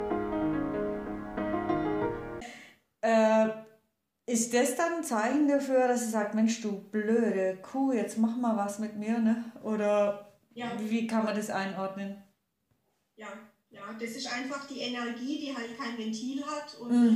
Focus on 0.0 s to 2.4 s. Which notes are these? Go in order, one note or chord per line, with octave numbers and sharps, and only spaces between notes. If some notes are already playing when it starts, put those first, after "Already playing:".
Already playing: G#2 G#4 A#4
G#2 F4
D#4
D#3
C#4
G#3
G#2
G#2 D#4
F4
D#3 F4
G#4
A#2 A#4